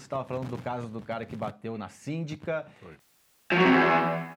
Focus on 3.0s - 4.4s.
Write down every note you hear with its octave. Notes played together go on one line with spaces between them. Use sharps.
F3
F#3
C3
E2